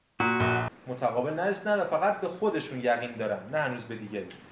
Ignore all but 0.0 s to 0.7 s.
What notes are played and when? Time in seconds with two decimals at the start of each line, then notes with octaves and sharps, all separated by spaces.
0.20 A#2 F#4
0.40 A#1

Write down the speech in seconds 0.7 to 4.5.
متقابل نرسیدن و فقط به خودشون یقین دارن نه هنوز به دیگری.